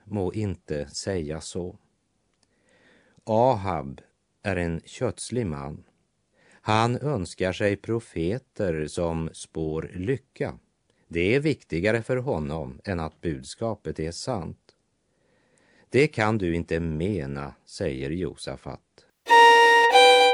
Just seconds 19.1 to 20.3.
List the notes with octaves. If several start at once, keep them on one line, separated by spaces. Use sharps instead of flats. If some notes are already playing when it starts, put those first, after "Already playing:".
A#4 A#5
B4 G5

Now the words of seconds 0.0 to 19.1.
må inte säga så. Ahab är en kötslig man. Han önskar sig profeter som spår lycka. Det är viktigare för honom än att budskapet är sant. Det kan du inte mena, säger Josafat,